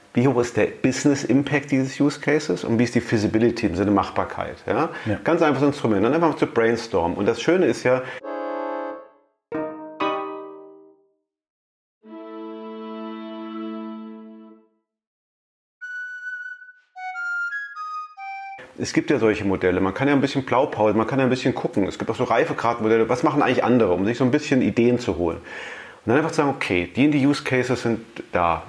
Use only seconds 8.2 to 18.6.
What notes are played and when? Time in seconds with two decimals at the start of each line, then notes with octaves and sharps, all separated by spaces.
8.22 D4 E4 G#4 A4 C5 C#5
9.52 D#4 A#4
10.00 D#4 G4 D5 B5 C#6 D#6
12.05 A3 E4
15.82 F#6
16.96 F#5
17.14 F6
17.51 G#6
17.75 D#6
18.17 G5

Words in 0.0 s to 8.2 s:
wie hoch ist der Business Impact dieses Use Cases und wie ist die Feasibility im Sinne Machbarkeit. Ja? ja. Ganz einfaches Instrument. Dann einfach mal zu brainstormen. Und das Schöne ist ja,